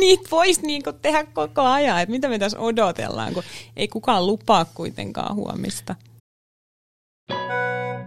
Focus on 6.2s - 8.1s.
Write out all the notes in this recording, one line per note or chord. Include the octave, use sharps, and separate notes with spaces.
B1 B2 C#5 B5
B4 F#5